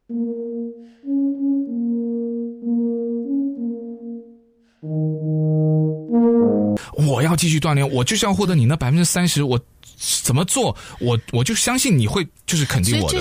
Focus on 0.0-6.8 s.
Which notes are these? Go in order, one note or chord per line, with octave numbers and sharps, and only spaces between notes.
A#3
C#4
C#4
A#3
A#3
C#4
A#3
D#3
D#3
A#3
G#2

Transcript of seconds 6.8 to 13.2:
我要继续锻炼，我就是要获得你那百分之三十，我怎么做，我我就相信你会就是肯定我的。